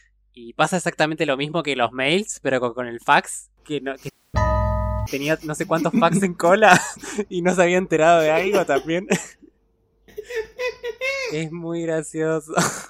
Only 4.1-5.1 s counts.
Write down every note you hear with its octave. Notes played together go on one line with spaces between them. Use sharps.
B1 E2 G#2 D#5 A5 B5